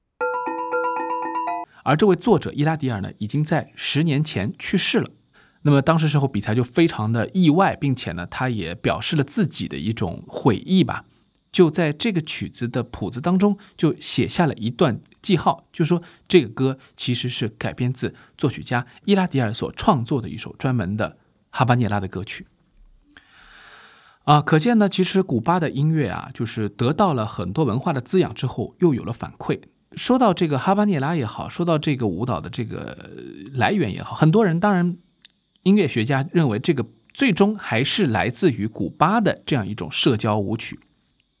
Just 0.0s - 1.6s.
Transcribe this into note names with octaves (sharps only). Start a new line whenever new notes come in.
B4 A5
B5
E4 A5
B5
B4 A5
B5
E4 A5
B5
E4 A5
B5
F5 A5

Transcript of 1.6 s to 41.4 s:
而这位作者伊拉迪尔呢，已经在十年前去世了。那么当时时候，比才就非常的意外，并且呢，他也表示了自己的一种悔意吧。就在这个曲子的谱子当中，就写下了一段记号，就说这个歌其实是改编自作曲家伊拉迪尔所创作的一首专门的哈巴涅拉的歌曲。啊，可见呢，其实古巴的音乐啊，就是得到了很多文化的滋养之后，又有了反馈。说到这个哈巴涅拉也好，说到这个舞蹈的这个来源也好，很多人当然音乐学家认为这个最终还是来自于古巴的这样一种社交舞曲。